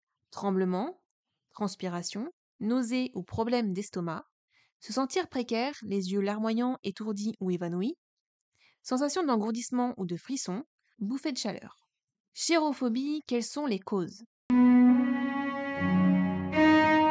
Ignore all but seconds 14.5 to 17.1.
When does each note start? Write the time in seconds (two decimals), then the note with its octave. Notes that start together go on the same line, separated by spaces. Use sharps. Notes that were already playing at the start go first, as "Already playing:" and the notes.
Already playing: B3
14.96 C#4
15.75 F#2 D#3 F#3
16.54 D#4